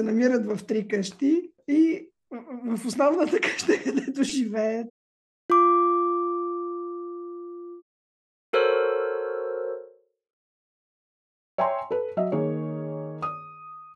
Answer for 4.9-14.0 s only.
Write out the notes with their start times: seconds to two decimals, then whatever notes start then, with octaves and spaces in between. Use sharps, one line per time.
5.50 F4 D6
8.53 F#4 A4 A#4 C5 C#5 E6
11.58 C#5 E5 G5 G#5 A#5 C6
11.91 A4 B4
12.17 F#3 D#5 E5
12.32 D#3 A#3 G#4 C#5
13.22 D#6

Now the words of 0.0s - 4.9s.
намират в три къщи и в основната къща, където живее,